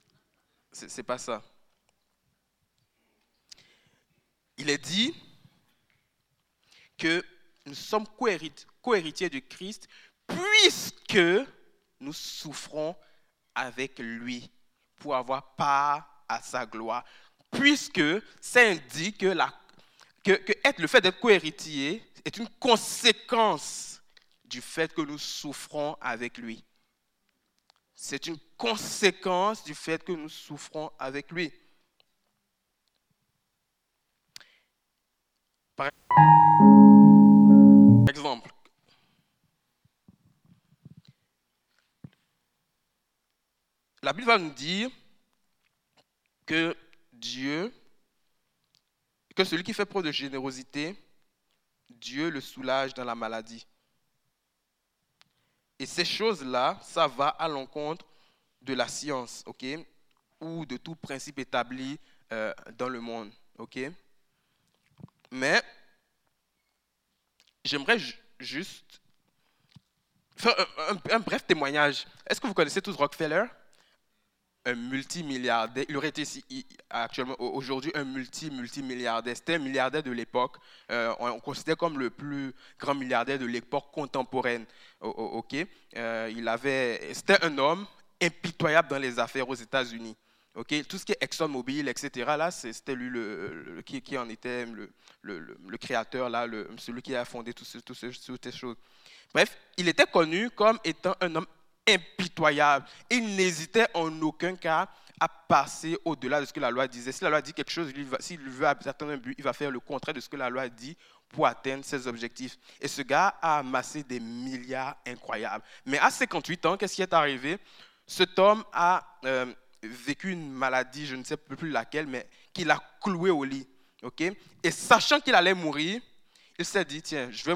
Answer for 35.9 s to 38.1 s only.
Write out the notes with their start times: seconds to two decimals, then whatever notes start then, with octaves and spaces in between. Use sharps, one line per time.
36.11 B5
36.17 D#3 G#5 A#5
36.60 G#3 C#4
37.03 D#3
37.45 G#3 C#4
37.88 A#2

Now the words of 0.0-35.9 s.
Ce n'est pas ça il est dit que nous sommes co-héritiers de Christ puisque nous souffrons avec lui pour avoir part à sa gloire. Puisque ça indique que, le fait d'être co-héritier est une conséquence du fait que nous souffrons avec lui. C'est une conséquence du fait que nous souffrons avec lui. Par